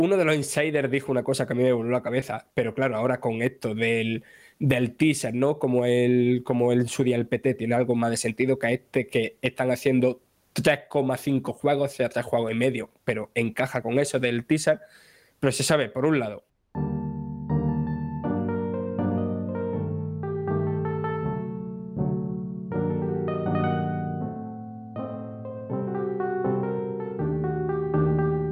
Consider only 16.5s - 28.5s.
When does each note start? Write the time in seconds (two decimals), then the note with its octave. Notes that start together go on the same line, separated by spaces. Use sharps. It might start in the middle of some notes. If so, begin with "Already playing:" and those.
16.75 D#2 D3 G3 A#3 A5
17.50 D#2 D3 G3 A#3 A#5
17.68 A5
17.87 A5
18.24 G2 F#3 A#3 D4 D5
18.49 A#4
18.74 C5
18.99 G2 F#3 A#3 D4 D5
19.18 D#5
19.49 C5
19.55 A#4
19.73 G2 D#3 A3 A4
20.23 G4
20.48 G2 D#3 A3 G4
20.67 A4
20.85 A4
21.04 A4
21.23 D2 C3 F#3 A3
21.97 D2 C3 F#3 A3
22.71 G2 D#3 F#3 A#3 D4 A#4
22.90 A4
23.02 G4
23.09 F#4
23.28 D#5
23.46 G2 D#3 F#3 A#3 D4 F#5
23.55 D#5
23.64 F#5
24.21 A2 A3 C4
24.96 A2 A3 C4 D#5
25.45 C5
25.70 C3 G3 C4 A4
25.88 F#4
25.95 G4
26.20 F#4
26.44 C3 G3 C4 A4
26.63 A#4
27.00 A4
27.19 D#2 D#3 A3 D4 G4
27.44 F#4
27.69 G4
27.94 D#2 D#3 A3 D4 G4
28.19 G4